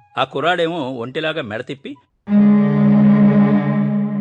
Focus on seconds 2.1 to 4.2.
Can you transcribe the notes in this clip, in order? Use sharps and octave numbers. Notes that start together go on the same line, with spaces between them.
D3 G#3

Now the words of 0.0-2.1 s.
ఆ కుర్రాడేమో ఒంటిలాగా మెడ తిప్పి